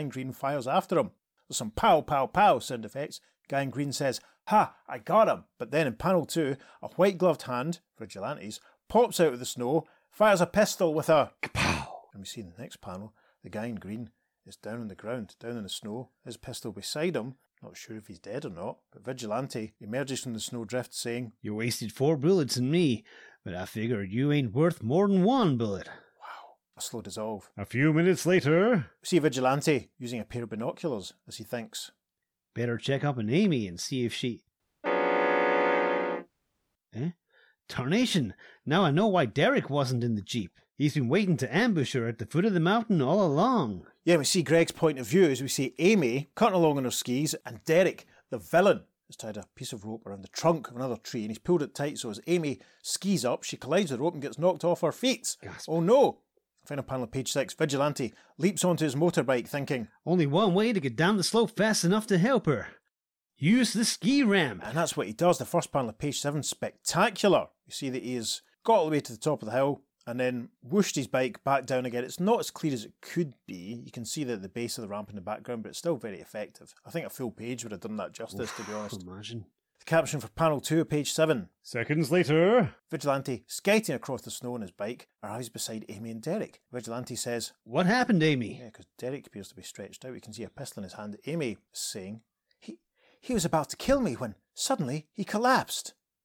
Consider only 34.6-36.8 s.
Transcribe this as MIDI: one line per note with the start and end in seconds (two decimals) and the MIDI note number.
34.85 36.16 53
34.85 36.16 54
34.85 36.16 59
34.85 36.16 61
34.85 36.16 62
34.85 36.16 68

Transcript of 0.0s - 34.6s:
in green fires after him. There's some pow, pow, pow sound effects. Guy in green says, Ha, I got him. But then in panel two, a white gloved hand, Vigilante's, pops out of the snow, fires a pistol with a kapow. And we see in the next panel, the guy in green is down on the ground, down in the snow, his pistol beside him. Not sure if he's dead or not, but Vigilante emerges from the snowdrift saying, You wasted four bullets in me, but I figure you ain't worth more than one bullet. Wow, a slow dissolve. A few minutes later. We see Vigilante using a pair of binoculars as he thinks, Better check up on Amy and see if she.